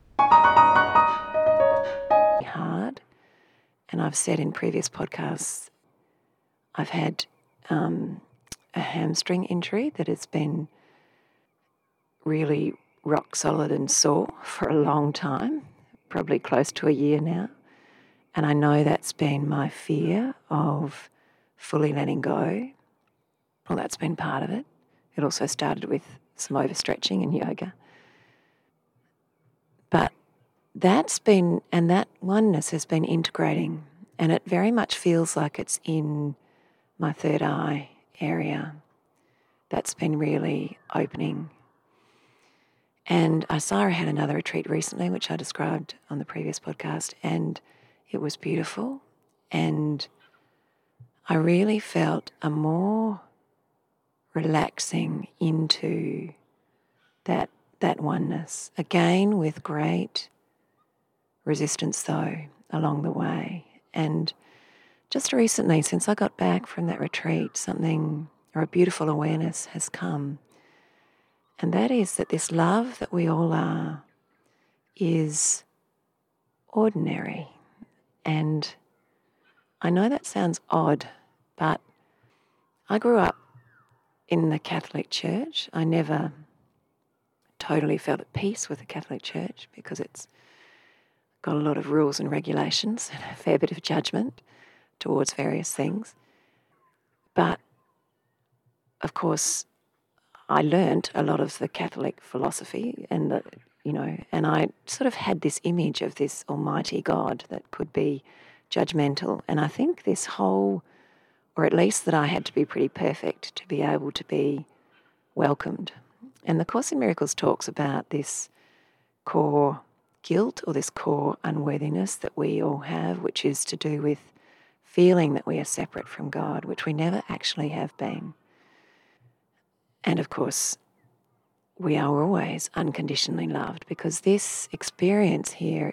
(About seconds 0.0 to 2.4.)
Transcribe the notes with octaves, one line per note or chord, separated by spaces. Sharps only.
G#5 C#6
A#5 D#6
C#6 F#6
A#5 D#6
C#6 F#6
A#5 D#6
D#5
D#5
C#5
C#5
D#5 G#5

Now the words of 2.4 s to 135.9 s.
hard. And I've said in previous podcasts, I've had um, a hamstring injury that has been really rock solid and sore for a long time, probably close to a year now. And I know that's been my fear of fully letting go. Well, that's been part of it. It also started with some overstretching and yoga. But that's been, and that oneness has been integrating, and it very much feels like it's in my third eye area. That's been really opening. And Isira had another retreat recently, which I described on the previous podcast, and it was beautiful. And I really felt a more relaxing into that that oneness. Again, with great resistance, though, along the way. And just recently, since I got back from that retreat, something or a beautiful awareness has come. And that is that this love that we all are is ordinary. And I know that sounds odd, but I grew up in the Catholic Church. I never mm. totally felt at peace with the Catholic Church because it's got a lot of rules and regulations and a fair bit of judgment towards various things. But of course, I learnt a lot of the Catholic philosophy and the, you know, and I sort of had this image of this almighty God that could be judgmental. And I think this whole, or at least that I had to be pretty perfect to be able to be welcomed and the Course in Miracles talks about this core guilt or this core unworthiness that we all have, which is to do with feeling that we are separate from God, which we never actually have been. And of course, we are always unconditionally loved because this experience here